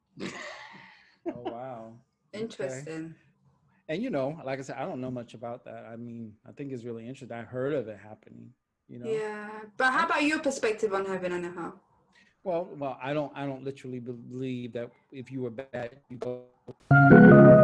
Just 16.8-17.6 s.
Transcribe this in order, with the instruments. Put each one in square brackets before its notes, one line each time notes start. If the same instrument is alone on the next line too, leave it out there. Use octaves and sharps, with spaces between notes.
[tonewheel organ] C#3 F5
F3 G#3 B3 F#5
C#3 D#5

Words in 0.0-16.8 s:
yeah. Oh wow. Okay. Interesting. And you know, like I said, I don't know much about that. I mean, I think it's really interesting. I heard of it happening. You know. Yeah. But how about your perspective on heaven and hell? Well, well, I don't. I don't literally believe that if you were bad, you go